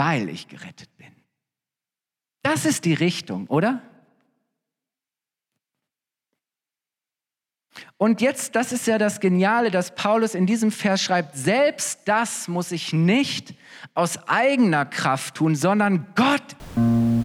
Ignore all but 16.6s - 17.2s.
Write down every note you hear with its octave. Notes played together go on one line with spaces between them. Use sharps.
A#2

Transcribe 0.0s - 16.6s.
weil ich gerettet bin. Das ist die Richtung, oder? Und jetzt, das ist ja das Geniale, dass Paulus in diesem Vers schreibt, selbst das muss ich nicht aus eigener Kraft tun, sondern Gott